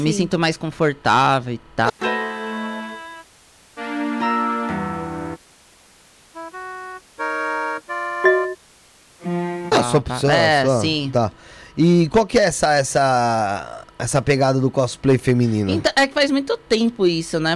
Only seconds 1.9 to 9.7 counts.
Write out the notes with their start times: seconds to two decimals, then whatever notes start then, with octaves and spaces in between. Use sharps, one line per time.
2.01 A3 E4 F#4 A4 B4 C5 D#5
3.76 A#3 D4
4.20 F4 A#5 E6
4.69 E2 G2
6.35 E4
6.53 F#4
7.19 D#4 A#4 C#5
7.89 F4 D5
8.24 F#4 D#5
9.21 F3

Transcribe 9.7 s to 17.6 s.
Ah, sua pá. opção. É, sua- sim. Tá. E qual que é essa, essa, essa pegada do cosplay feminino? Então, é que faz muito tempo isso, né?